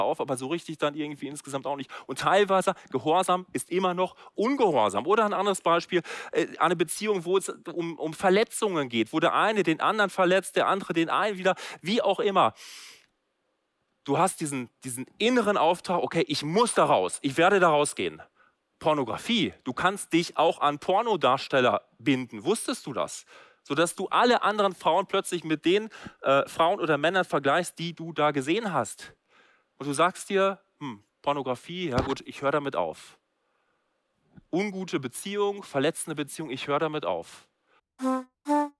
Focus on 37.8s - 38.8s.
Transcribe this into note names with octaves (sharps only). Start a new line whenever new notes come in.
C4
D4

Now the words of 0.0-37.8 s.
auf, aber so richtig dann irgendwie insgesamt auch nicht. Und teilweise Gehorsam ist immer noch Ungehorsam. Oder ein anderes Beispiel, äh, eine Beziehung, wo es um, um Verletzungen geht, wo der eine den anderen verletzt, der andere den einen wieder, wie auch immer. Du hast diesen, diesen inneren Auftrag, okay, ich muss da raus, ich werde da rausgehen. Pornografie, du kannst dich auch an Pornodarsteller binden. Wusstest du das? Sodass du alle anderen Frauen plötzlich mit den äh, Frauen oder Männern vergleichst, die du da gesehen hast. Und du sagst dir, hm, Pornografie, ja gut, ich höre damit auf. Ungute Beziehung, verletzende Beziehung, ich höre damit auf.